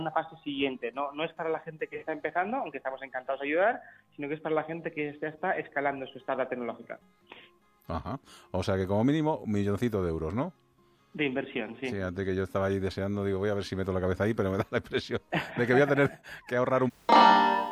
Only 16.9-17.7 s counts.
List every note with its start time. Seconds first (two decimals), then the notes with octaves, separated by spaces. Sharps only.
17.09 A#3
17.12 D4
17.15 G3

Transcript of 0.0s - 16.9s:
en una fase siguiente. No, no es para la gente que está empezando, aunque estamos encantados de ayudar, sino que es para la gente que ya está escalando su startup tecnológica. Ajá. O sea que como mínimo un milloncito de euros, ¿no? De inversión, sí. Sí, antes que yo estaba ahí deseando, digo, voy a ver si meto la cabeza ahí, pero me da la impresión de que voy a tener que ahorrar un